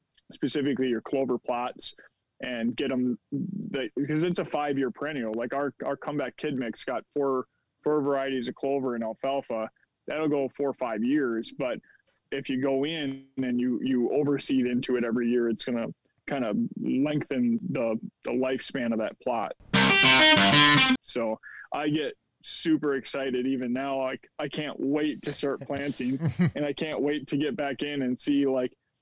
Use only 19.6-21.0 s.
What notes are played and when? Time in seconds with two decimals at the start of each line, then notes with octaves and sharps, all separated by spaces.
19.74 C2
19.90 G4
20.04 C3
20.19 D#4
20.37 G2
20.52 D3
20.77 C4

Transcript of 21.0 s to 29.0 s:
So i get super excited even now like i can't wait to start planting and i can't wait to get back in and see like